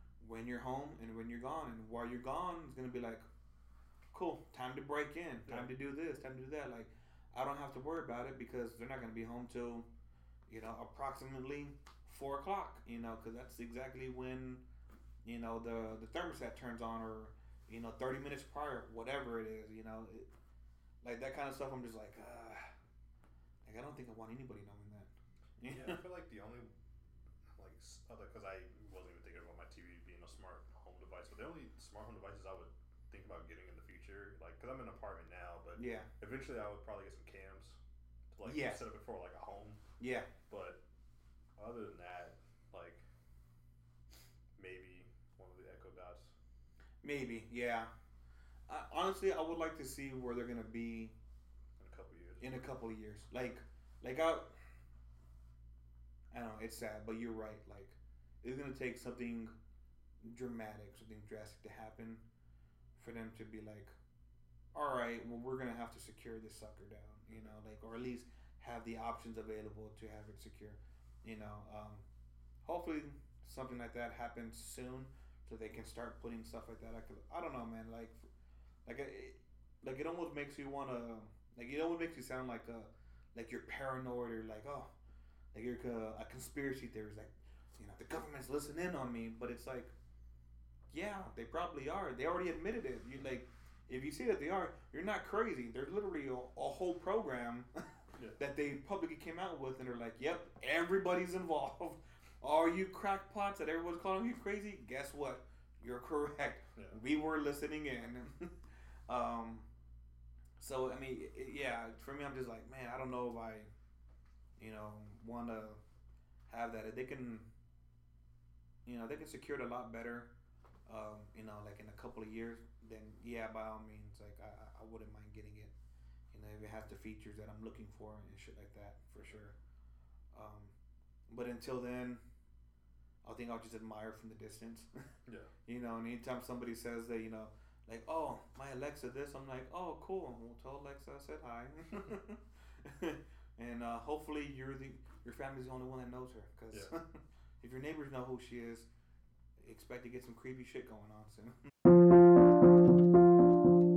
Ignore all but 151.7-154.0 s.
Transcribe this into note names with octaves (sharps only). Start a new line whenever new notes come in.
F3
F4
D4
F3
F3
F4
D4
F3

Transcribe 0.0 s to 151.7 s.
when you're home and when you're gone, and while you're gone, it's gonna be like, cool, time to break in, time Yeah. to do this, time to do that. Like, I don't have to worry about it because they're not gonna be home till, you know, approximately four o'clock. You know, because that's exactly when, you know, the the thermostat turns on, or you know, thirty minutes prior, whatever it is. You know, it, like that kind of stuff. I'm just like, uh, like I don't think I want anybody knowing that. Yeah, I feel like the only like other because I wasn't even thinking about my TV being a smart home device, but the only smart home devices I would think about getting in the future, like because I'm in an apartment now, but yeah, eventually I would probably get some cams to like Yeah. set up it for like a home. yeah, But other than that, like maybe one of the Echo Dots. maybe, yeah. I, honestly, I would like to see where they're gonna be in a couple years. in a couple of years. Like, like I, I don't know. It's sad, but you're right. Like, it's gonna take something dramatic, something drastic to happen for them to be like, all right, well, we're gonna have to secure this sucker down. You know, like, or at least have the options available to have it secure. You know, um, hopefully something like that happens soon, so they can start putting stuff like that. I could, I don't know, man. Like, like it, like it almost makes you wanna, like it almost makes you sound like a, like you're paranoid or like oh, like you're a, a conspiracy theorist. Like, you know, the government's listening on me, but it's like, yeah, they probably are. They already admitted it. You like, if you see that they are, you're not crazy. There's literally a, a whole program Yeah. that they publicly came out with, and they're like, yep, everybody's involved. All you crackpots that everyone's calling you crazy, guess what? You're correct. Yeah. We were listening in. um, so I mean, it, yeah, for me, I'm just like, man, I don't know if I, you know, want to have that. If they can, you know, they can secure it a lot better. Um, you know, like in a couple of years, then yeah, by all means, like I, I- I wouldn't mind getting it. You know, if it has the features that I'm looking for and shit like that, for sure. Um, but until then, I think I'll just admire from the distance. Yeah. You know, and anytime somebody says that, you know, like, oh, my Alexa this, I'm like, oh, cool. We'll tell Alexa I said hi. and uh, hopefully you're the your family's the only one that knows her. Because Yeah. if your neighbors know who she is, expect to get some creepy shit going on soon.